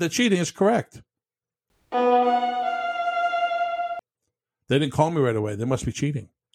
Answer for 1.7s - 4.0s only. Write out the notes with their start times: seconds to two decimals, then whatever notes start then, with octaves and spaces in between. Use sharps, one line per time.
1.92 B3
2.25 F#5
2.65 F5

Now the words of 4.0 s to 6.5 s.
They didn't call me right away. They must be cheating.